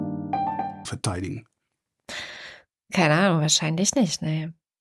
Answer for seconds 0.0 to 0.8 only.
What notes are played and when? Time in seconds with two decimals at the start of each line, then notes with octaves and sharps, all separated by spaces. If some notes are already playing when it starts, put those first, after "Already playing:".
Already playing: G2 D#3 A#3 D4
0.33 G5
0.47 A5
0.59 G5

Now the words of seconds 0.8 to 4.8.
verteidigen. Keine Ahnung, wahrscheinlich nicht. Nee.